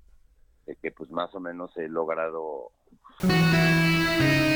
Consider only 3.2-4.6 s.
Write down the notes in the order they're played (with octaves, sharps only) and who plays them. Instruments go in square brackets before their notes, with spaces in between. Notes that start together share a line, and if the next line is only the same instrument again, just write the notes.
[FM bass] F#3
[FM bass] E3 [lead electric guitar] F#4
[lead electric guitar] E4
[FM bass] C#3 [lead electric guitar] D#4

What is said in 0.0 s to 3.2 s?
de que pues más o menos he logrado